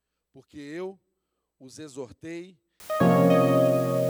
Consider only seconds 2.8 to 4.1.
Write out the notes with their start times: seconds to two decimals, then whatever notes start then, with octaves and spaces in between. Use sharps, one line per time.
2.90 D#5
3.00 C3 F3 A#3 C#4 C#5
3.30 D#5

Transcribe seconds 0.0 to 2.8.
porque eu os exortei,